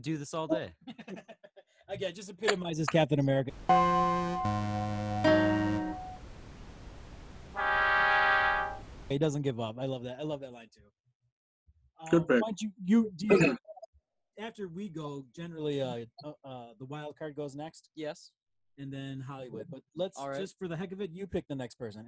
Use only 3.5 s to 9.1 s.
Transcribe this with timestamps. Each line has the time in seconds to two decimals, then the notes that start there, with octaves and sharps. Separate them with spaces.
3.69 F3 C5 F#5
4.45 G#2
5.24 F#3 D#4
7.56 G3 G#3 C#4 G4